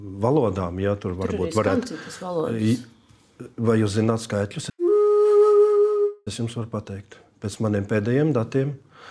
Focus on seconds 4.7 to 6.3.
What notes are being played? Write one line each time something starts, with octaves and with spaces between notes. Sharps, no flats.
F4
G#4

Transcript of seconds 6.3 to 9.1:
Es jums varu pateikt. Pēc maniem pēdējiem datiem